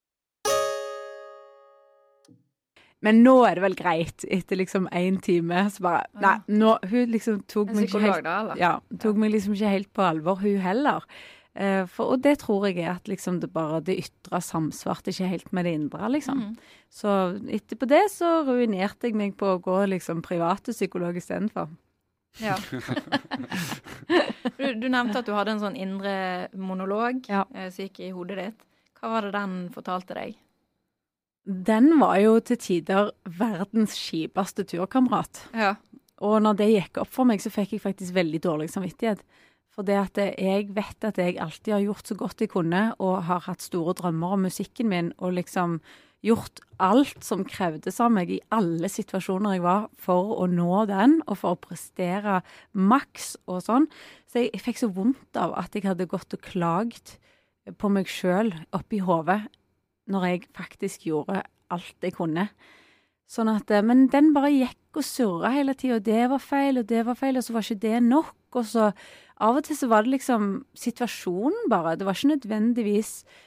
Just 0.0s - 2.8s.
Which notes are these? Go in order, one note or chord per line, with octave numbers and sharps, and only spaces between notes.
G#4 C#5 D#5